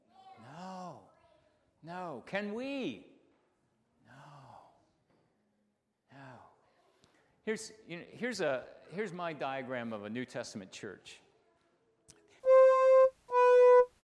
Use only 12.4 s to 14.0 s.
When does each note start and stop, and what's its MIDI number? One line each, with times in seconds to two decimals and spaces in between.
12.46 13.04 72
13.31 13.79 71